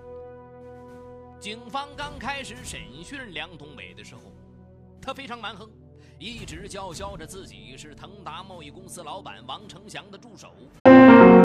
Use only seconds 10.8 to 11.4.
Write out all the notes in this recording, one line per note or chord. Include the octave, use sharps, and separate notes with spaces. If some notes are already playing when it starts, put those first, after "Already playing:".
A#2 C4
A#3
F#3